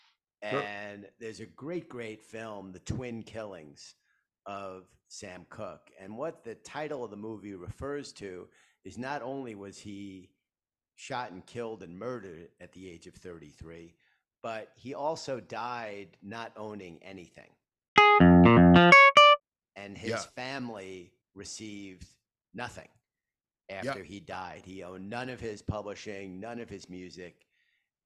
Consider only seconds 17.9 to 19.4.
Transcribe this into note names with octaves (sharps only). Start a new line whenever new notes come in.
G#4
F2
A#2
F2
F3
C#5
D5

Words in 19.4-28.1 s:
And his yeah. family received nothing after yeah. he died. He owned none of his publishing, none of his music,